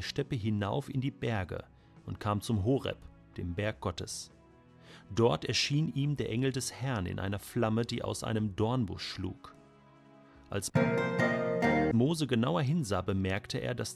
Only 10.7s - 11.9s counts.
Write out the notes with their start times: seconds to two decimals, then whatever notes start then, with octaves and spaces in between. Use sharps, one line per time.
10.75 C3 F3 A#3 A#4
10.98 C5
11.19 C3 F3 A#3 D#5
11.62 D#2 D#3 G3 A#3